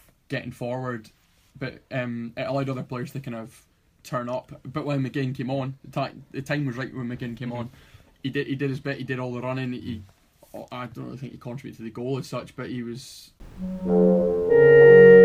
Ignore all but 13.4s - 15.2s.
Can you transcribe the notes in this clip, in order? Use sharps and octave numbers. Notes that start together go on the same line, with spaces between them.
F#3
F2
F2
C#3 A#4
F#3